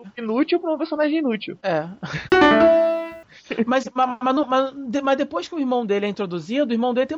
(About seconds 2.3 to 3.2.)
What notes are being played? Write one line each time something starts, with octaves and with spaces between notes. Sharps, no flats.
F#4
D4
A3
E4